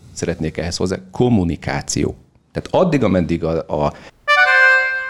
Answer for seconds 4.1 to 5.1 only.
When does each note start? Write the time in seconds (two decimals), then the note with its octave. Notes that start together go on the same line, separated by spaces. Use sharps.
4.28 D5
4.37 F#5
4.46 C5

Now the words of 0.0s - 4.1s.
szeretnék ehhez hozzá, kommunikáció. Tehát addig, ameddig a, a,